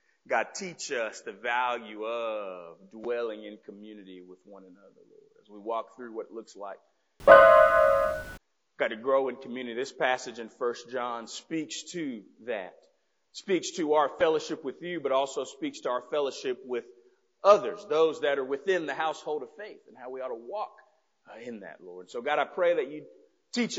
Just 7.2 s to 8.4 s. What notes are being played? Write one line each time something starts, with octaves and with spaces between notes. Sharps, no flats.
C#5 D#5 E5 C6 F#6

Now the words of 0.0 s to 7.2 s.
God, teach us the value of dwelling in community with one another, Lord, as we walk through what it looks like,